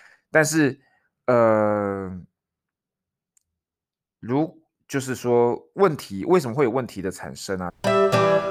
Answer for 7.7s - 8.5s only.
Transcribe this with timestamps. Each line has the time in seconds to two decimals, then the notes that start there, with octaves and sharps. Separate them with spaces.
7.84 G3 E5
8.12 E3 G3 D4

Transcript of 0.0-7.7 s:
但是，呃，如就是说，问题为什么会有问题的产生啊？